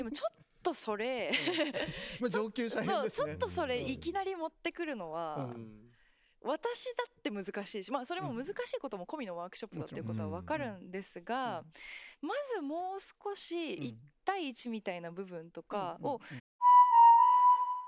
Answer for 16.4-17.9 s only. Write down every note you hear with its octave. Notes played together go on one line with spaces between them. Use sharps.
B5
A#5
B5